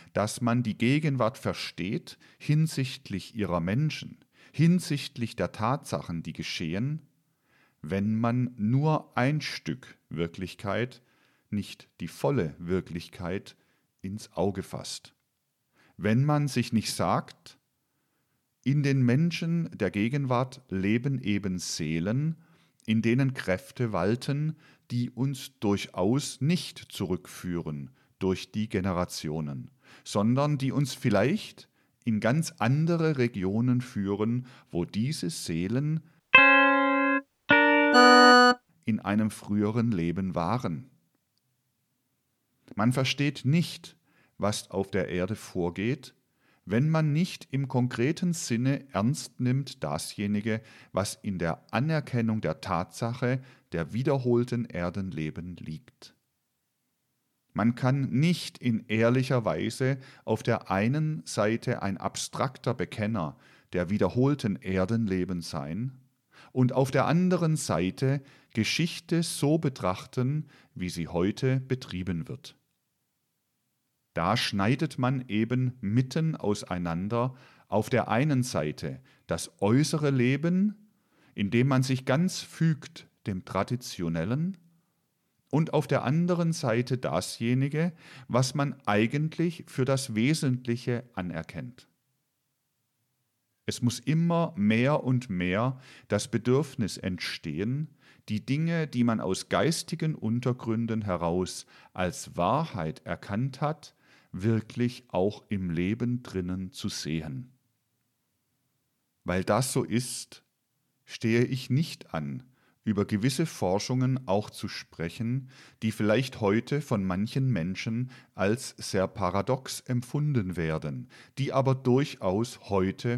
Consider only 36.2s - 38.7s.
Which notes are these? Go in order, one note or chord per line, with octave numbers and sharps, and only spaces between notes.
C#4 C5
D4 A#4
B3 F#6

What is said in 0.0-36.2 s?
dass man die Gegenwart versteht hinsichtlich ihrer Menschen, hinsichtlich der Tatsachen, die geschehen, wenn man nur ein Stück Wirklichkeit, nicht die volle Wirklichkeit, ins Auge fasst? Wenn man sich nicht sagt, in den Menschen der Gegenwart leben eben Seelen, in denen Kräfte walten, die uns durchaus nicht zurückführen durch die Generationen, sondern die uns vielleicht in ganz andere Regionen führen, wo diese Seelen